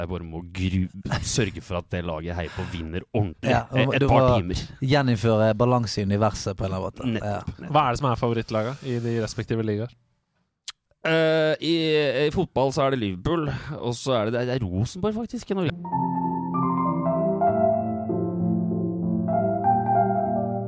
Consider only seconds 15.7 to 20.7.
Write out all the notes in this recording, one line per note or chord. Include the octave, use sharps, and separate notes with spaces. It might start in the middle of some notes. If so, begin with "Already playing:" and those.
Already playing: F3
A#5
C3 A5
A5
F3 A#5
C3 D6
C6
A#5
C6
E3 D5
E5
G3
F5
A2 E5
A2
F3
A2
F3
A2
E5
G3 F5
A#2 G5
G5
G3 F5
E5
A#2
D5